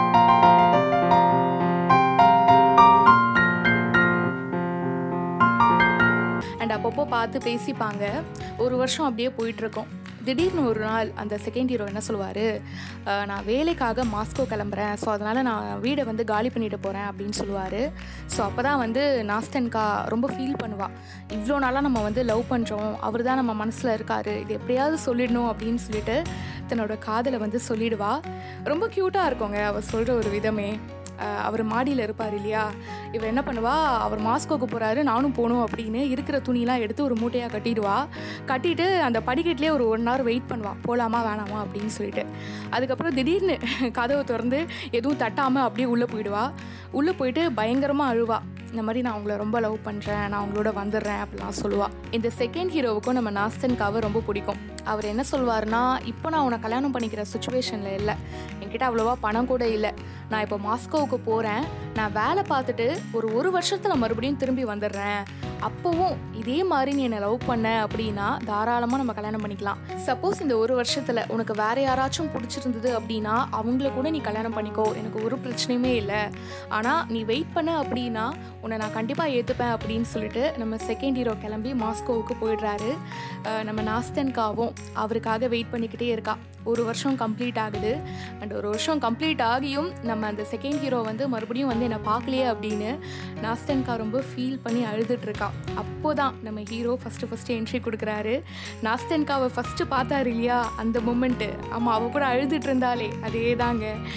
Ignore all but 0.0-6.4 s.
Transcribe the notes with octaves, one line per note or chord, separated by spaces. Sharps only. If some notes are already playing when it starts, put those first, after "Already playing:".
Already playing: A#2 F3 G5 C6
A#2 F5 A#5
G5 C6
F3 F5 A#5
F5
C3 D5
F5
F3
F5 A#5
C3
F3
C3 G5 C6
G3 F5 A#5
C3 F5 A#5
G3 A#5 D6
A#2 C6 F6
F3 F6 A#6
A#2 G6 C7
F3 F6 A#6
C3
F3
C3
F3
A#2 C6 F6
A#5 D6
F3
G6 C7
A#2 F6 A#6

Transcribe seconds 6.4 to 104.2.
அண்ட் அப்பப்போ பார்த்து பேசிப்பாங்க. ஒரு வருஷம் அப்படியே போயிட்டுருக்கோம் திடீர்னு ஒரு நாள் அந்த செகண்ட் ஹீரோ என்ன சொல்லுவார்? நான் வேலைக்காக மாஸ்கோ கிளம்புறேன். ஸோ அதனால் நான் வீடை வந்து காலி பண்ணிட்டு போகிறேன் அப்படின்னு சொல்லுவார். ஸோ அப்போ தான் வந்து நாஸ்தன்கா ரொம்ப ஃபீல் பண்ணுவாள் இவ்வளோ நாளாக நம்ம வந்து லவ் பண்ணுறோம் அவர் தான் நம்ம மனசில் இருக்காரு. இது எப்படியாவது சொல்லிடணும் அப்படின்னு சொல்லிட்டு தன்னோட காதலை வந்து சொல்லிடுவா. ரொம்ப க்யூட்டாக இருக்கோங்க. அவள் சொல்கிற ஒரு விதமே. அவர் மாடியில் இருப்பார் இல்லையா? இவர் என்ன பண்ணுவா? அவர் மாஸ்கோக்கு போகிறாரு நானும் போகணும் அப்படின்னு இருக்கிற துணியெலாம் எடுத்து ஒரு மூட்டையாக கட்டிடுவா. கட்டிட்டு அந்த படிக்கட்டிலே ஒரு ஒன் ஹவர் வெயிட் பண்ணுவா. போகலாமா வேணாமா அப்படின்னு சொல்லிட்டு. அதுக்கப்புறம் திடீர்னு கதவை திறந்து எதுவும் தட்டாமல் அப்படியே உள்ளே போயிடுவா. உள்ளே போயிட்டு பயங்கரமாக அழுவா. இந்த மாதிரி நான் அவங்கள ரொம்ப லவ் பண்ணுறேன் நான் அவங்களோட வந்துடுறேன் அப்படிலாம் சொல்லுவாள் இந்த செகண்ட் ஹீரோவுக்கும் நம்ம நாஸ்தன்காவை ரொம்ப பிடிக்கும். அவர் என்ன சொல்வாருன்னா இப்போ நான் உன்னை கல்யாணம் பண்ணிக்கிற சுச்சுவேஷனில் இல்லை. என்கிட்ட அவ்வளோவா பணம் கூட இல்லை. நான் இப்போ மாஸ்கோவுக்கு போகிறேன் நான் வேலை பார்த்துட்டு ஒரு ஒரு வருஷத்தில் மறுபடியும் திரும்பி வந்துடுறேன். அப்போவும் இதே மாதிரி நீ என்னை லவ் பண்ண அப்படின்னா தாராளமாக நம்ம கல்யாணம் பண்ணிக்கலாம். சப்போஸ் இந்த ஒரு வருஷத்தில் உனக்கு வேற யாராச்சும் பிடிச்சிருந்தது அப்படின்னா அவங்கள கூட நீ கல்யாணம் பண்ணிக்கோ. எனக்கு ஒரு பிரச்சனையுமே இல்லை. ஆனால் நீ வெயிட் பண்ண அப்படின்னா உன்னை நான் கண்டிப்பாக ஏற்றுப்பேன் அப்படின்னு சொல்லிட்டு நம்ம செகண்ட் ஹீரோ கிளம்பி மாஸ்கோவுக்கு போயிடுறாரு. நம்ம நாஸ்தன்காவும் அவருக்காக வெயிட் பண்ணிக்கிட்டே இருக்கா. ஒரு வருஷம் கம்ப்ளீட் ஆகுது. அண்ட் ஒரு வருஷம் கம்ப்ளீட் ஆகியும் நம்ம அந்த செகண்ட் ஹீரோ வந்து மறுபடியும் வந்து என்னை பார்க்கலையே அப்படின்னு நாஸ்டன்கா ரொம்ப ஃபீல் பண்ணி அழுதுட்ருக்கா. அப்போ தான் நம்ம ஹீரோ ஃபஸ்ட்டு ஃபஸ்ட்டு என்ட்ரி கொடுக்குறாரு. நாஸ்டன்காவை ஃபஸ்ட்டு பார்த்தாரு இல்லையா? அந்த மூமெண்ட்டு ஆமாம் அவள் கூட அழுதுட்டு இருந்தாலே அதே தாங்க